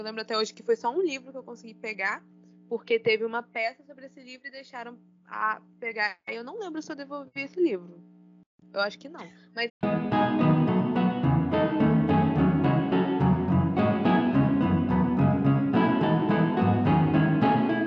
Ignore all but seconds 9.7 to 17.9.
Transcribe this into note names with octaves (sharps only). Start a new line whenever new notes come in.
E3 G#3 B3
B2 G#3 D#4 G#4
D#3 F#3 B3 D#4
B2 F#3 A3
F#3 B3 F#4
E2 C#3 E3
E3 G#3 D#4 A4
E2 D#3 A3 C#4
F#2 D#3 A3 C#4 G#4
E2 D#3 F#3 C#4
C#3 E3 G#3 C#4 F#4
F#3 C#4 F#4 A4
E2 C#3 F#3
F#2 C#3 E3
A2 G#3 C#4 F#4
B2 F#3 B3 E4 G#4
E2 C#3 G#3 C#4
F#2 E3 B3
E2 B2 F#3 B3
F#2 C#3 G#3
C#3 G#3 C#4
B2 F#3 A3 C#4 E4
E3 G#3 D#4 F#4 A4
E3 G#3 B3 E4 A4
G#2 F#3 B3 F#4
E2 D#3 F#3 C#4 G#4
D#3 G#3 C#4 E4
B2 A3 C#4 G#4
E4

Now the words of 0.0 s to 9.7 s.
lembro até hoje que foi só um livro que eu consegui pegar, porque teve uma peça sobre esse livro e deixaram a pegar. Eu não lembro se eu devolvi esse livro. Eu acho que não. Mas